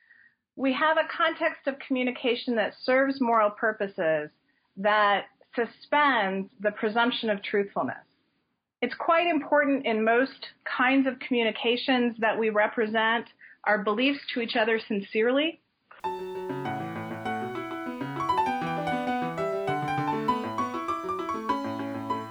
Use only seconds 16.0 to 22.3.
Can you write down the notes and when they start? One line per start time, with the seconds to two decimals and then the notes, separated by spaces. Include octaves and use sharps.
16.04 F#3 A5
16.19 F#3
16.35 F#3
16.49 C#3
16.65 A2 F#5
16.80 E3
16.95 A2
17.11 A2
17.25 A3 F#5
17.41 B2
17.55 E4
17.71 E4
17.86 B3
18.01 C#3
18.16 E4 C#6
18.29 F#3 B5
18.38 A5
18.46 B3 G5
18.61 E3
18.67 G5
18.77 D4
18.87 B3 F#5
19.07 B3 F#5
19.22 E3
19.37 G3 E5
19.52 G3
19.67 D3 F#5
19.82 D3
19.88 G5
19.98 D3
20.08 A3 A5
20.28 B3 B5
20.43 A2
20.58 B3 C#6
20.74 E4
20.88 E4 D6
21.03 F#3
21.09 D6
21.19 E4
21.29 C#6
21.34 A3
21.49 C#4 B5
21.64 A2
21.79 C#4
21.94 A2
22.10 A3 B5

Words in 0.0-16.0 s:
we have a context of communication that serves moral purposes that suspends the presumption of truthfulness. It's quite important in most kinds of communications that we represent our beliefs to each other sincerely.